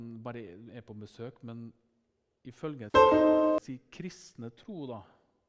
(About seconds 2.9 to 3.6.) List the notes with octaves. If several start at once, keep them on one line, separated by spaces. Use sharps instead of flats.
A4 C5
D#4